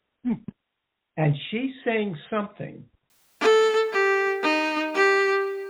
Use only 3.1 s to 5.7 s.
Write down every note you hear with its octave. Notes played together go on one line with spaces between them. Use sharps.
A4
G4
D#4
G4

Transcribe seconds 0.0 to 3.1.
And she's saying something.